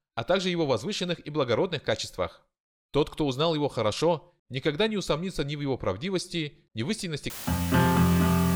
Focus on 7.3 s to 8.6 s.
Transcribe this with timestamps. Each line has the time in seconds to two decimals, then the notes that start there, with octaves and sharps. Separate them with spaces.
7.47 F2
7.72 C3 F3
7.97 F2
8.20 C3 F3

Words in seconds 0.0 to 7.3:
а также его возвышенных и благородных качествах. Тот, кто узнал его хорошо, никогда не усомнится ни в его правдивости, ни в истинности